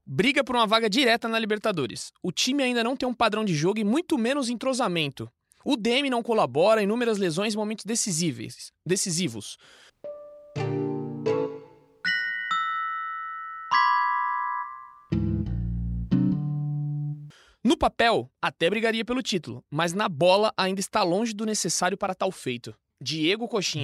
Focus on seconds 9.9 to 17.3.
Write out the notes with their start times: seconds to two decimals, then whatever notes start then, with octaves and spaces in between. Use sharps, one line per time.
10.04 D5
10.56 A#2 D3 D4 G4
11.26 E3 C#4 E4 A4 B4
12.05 F#6 A#6 B6 F#7
12.51 E6
13.71 B5 C6 D6 G#6 B6
15.12 D2 G#2 E3
15.46 A#1
16.11 C3 F#3 C4 D4
16.32 D3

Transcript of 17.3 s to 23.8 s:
No papel, até brigaria pelo título, mas na bola ainda está longe do necessário para tal feito. Diego Coxinha.